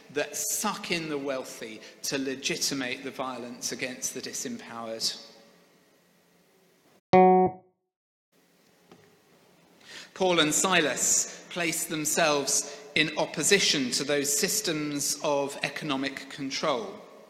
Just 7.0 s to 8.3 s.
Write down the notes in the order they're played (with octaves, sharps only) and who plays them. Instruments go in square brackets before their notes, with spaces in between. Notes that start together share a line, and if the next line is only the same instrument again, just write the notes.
[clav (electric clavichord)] F#3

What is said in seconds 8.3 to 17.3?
Paul and Silas place themselves in opposition to those systems of economic control,